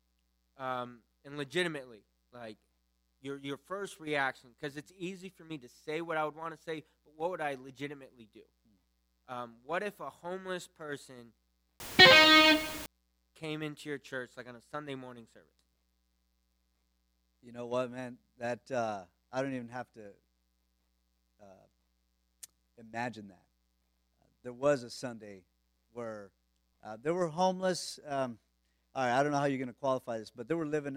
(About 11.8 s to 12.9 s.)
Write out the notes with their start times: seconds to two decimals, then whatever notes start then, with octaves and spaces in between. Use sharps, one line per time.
12.00 F#4
12.05 C5
12.11 D#4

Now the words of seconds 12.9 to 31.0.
came into your church like on a Sunday morning service? You know what, man? That uh, I don't even have to uh, imagine that. There was a Sunday where uh, there were homeless. Um, all right, I don't know how you're going to qualify this, but they were living